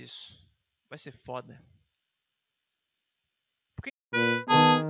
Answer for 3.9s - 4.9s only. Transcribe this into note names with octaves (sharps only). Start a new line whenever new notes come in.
A#2 B4
D#3 B3 G#4 A5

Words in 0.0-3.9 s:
isso. Vai ser foda. Porque